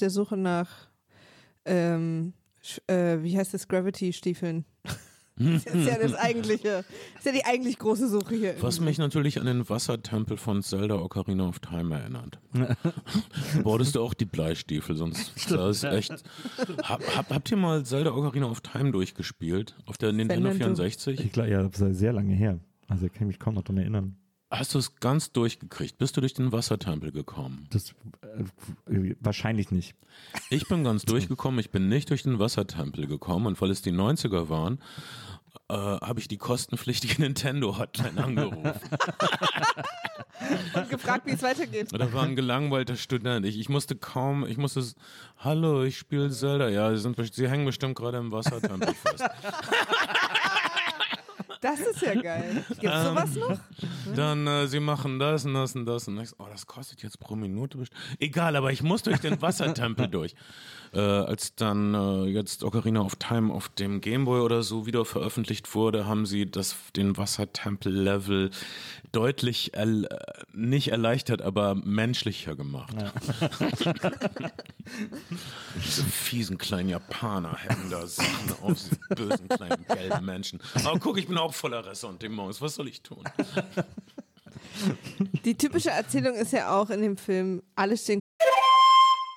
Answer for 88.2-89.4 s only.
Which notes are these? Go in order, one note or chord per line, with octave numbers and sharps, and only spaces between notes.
E5
C5
C6
G5
C6